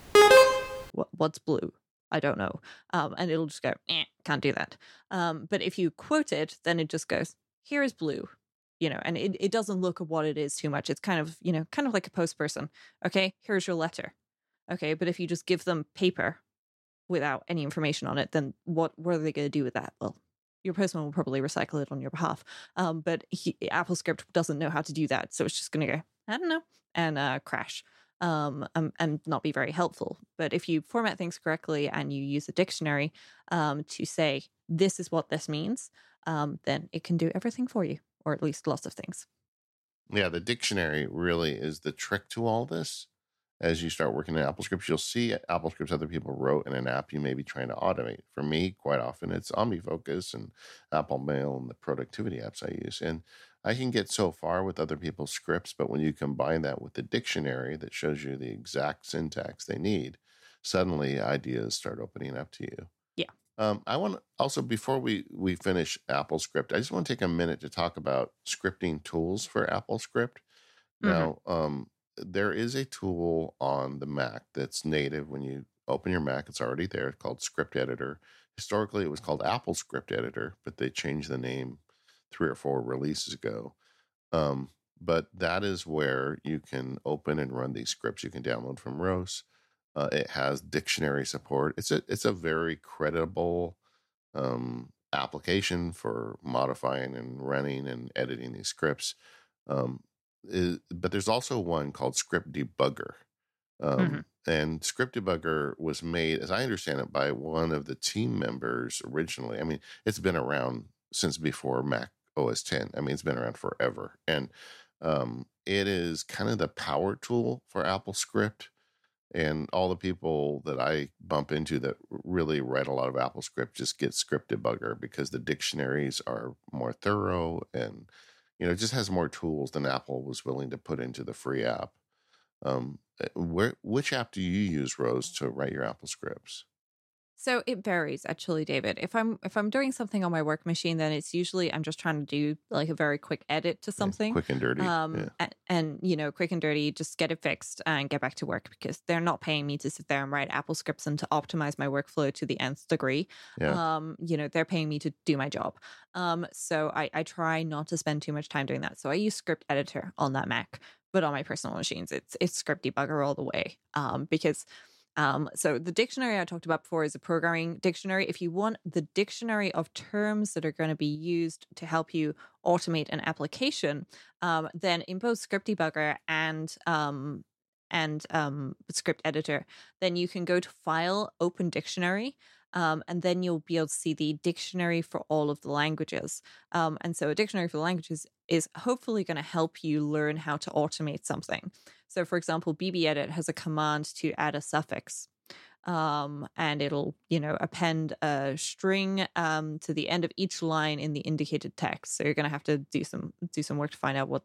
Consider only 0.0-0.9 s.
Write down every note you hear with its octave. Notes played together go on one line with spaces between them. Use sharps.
G#4
C5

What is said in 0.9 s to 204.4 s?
What, what's blue I don't know. Um, and it'll just go, eh, can't do that. Um, but if you quote it, then it just goes, here is blue, you know, and it, it doesn't look at what it is too much. It's kind of, you know, kind of like a post person. Okay, here's your letter. Okay, but if you just give them paper without any information on it, then what, what are they going to do with that? Well, your postman will probably recycle it on your behalf. Um, but he, AppleScript doesn't know how to do that. So it's just going to go, I don't know, and uh, crash um, um, and not be very helpful. But if you format things correctly and you use a dictionary um, to say, this is what this means, um, then it can do everything for you, or at least lots of things. Yeah, the dictionary really is the trick to all this. As you start working in AppleScript, you'll see AppleScripts other people wrote in an app you may be trying to automate. For me, quite often it's OmniFocus and Apple Mail and the productivity apps I use. And I can get so far with other people's scripts, but when you combine that with the dictionary that shows you the exact syntax they need, suddenly ideas start opening up to you. Yeah. Um, I want to also before we we finish AppleScript, I just want to take a minute to talk about scripting tools for AppleScript. Mm-hmm. Now, um, there is a tool on the Mac that's native. When you open your Mac, it's already there. It's called Script Editor. Historically, it was called AppleScript Editor, but they changed the name three or four releases ago. Um, but that is where you can open and run these scripts you can download from Rose. Uh, it has dictionary support. It's a it's a very credible um, application for modifying and running and editing these scripts. Um, is, but there's also one called Script Debugger. Um, Mm-hmm. And Script Debugger was made, as I understand it, by one of the team members originally. I mean, it's been around since before Mac OS 10. I mean, it's been around forever. And um, it is kind of the power tool for AppleScript. And all the people that I bump into that really write a lot of AppleScript just get Script Debugger because the dictionaries are more thorough and you know, it just has more tools than Apple was willing to put into the free app. Um, uh, where which app do you use, Rose, to write your AppleScripts? So it varies actually, David. If I'm if I'm doing something on my work machine, then it's usually I'm just trying to do like a very quick edit to something. quick and dirty. Um yeah. and, and you know, quick and dirty, just get it fixed and get back to work because they're not paying me to sit there and write AppleScripts and to optimize my workflow to the nth degree. Yeah. Um, you know, they're paying me to do my job. Um, so I, I try not to spend too much time doing that. So I use script editor on that Mac, but on my personal machines, it's it's script debugger all the way. Um, because um, so the dictionary I talked about before is a programming dictionary. If you want the dictionary of terms that are going to be used to help you automate an application, um, then in both Script Debugger and um, and um, Script Editor, then you can go to File, Open Dictionary, um, and then you'll be able to see the dictionary for all of the languages. Um, and so a dictionary for the languages is hopefully going to help you learn how to automate something. So, for example, BBEdit has a command to add a suffix. Um, and it'll, you know, append a string um, to the end of each line in the indicated text. So you're going to have to do some do some work to find out what